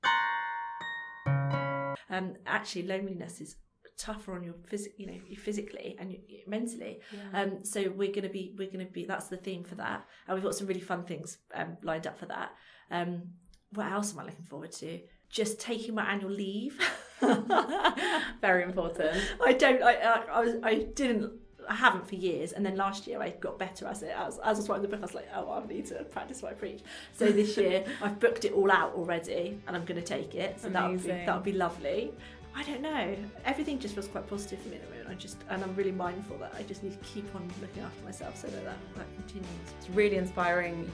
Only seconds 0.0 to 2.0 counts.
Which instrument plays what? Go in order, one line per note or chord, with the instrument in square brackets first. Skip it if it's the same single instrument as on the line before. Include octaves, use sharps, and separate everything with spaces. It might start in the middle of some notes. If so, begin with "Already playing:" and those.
[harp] A#5 C6 C#6 F#6 G6 A6
A#6
C#3
C#4 B5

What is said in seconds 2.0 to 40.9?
Um, actually, loneliness is tougher on your phys- you know physically and mentally yeah. um so we're going to be we're going to be that's the theme for that and we've got some really fun things um, lined up for that um what else am i looking forward to just taking my annual leave. Very important. I don't. I, I, was. I didn't. I haven't for years, and then last year I got better as it. As, as I was writing the book, I was like, "Oh, I need to practice what I preach." So this year I've booked it all out already, and I'm going to take it. So that'll be that'll be lovely. I don't know. Everything just feels quite positive for me at the moment. I just and I'm really mindful that I just need to keep on looking after myself so that that, that continues. It's really inspiring.